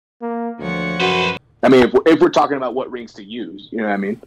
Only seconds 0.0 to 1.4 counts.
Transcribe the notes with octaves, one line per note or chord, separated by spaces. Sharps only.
A#3
D2 F3 C#5 F#5
F#2 F#4 B4 C5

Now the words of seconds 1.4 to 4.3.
I mean, if we're, if we're talking about what rings to use, you know what I mean?